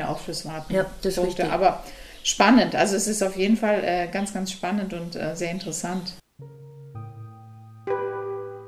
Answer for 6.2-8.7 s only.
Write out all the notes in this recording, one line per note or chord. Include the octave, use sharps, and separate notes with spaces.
C#3 A#4
A2 G5 D#6
G4 B4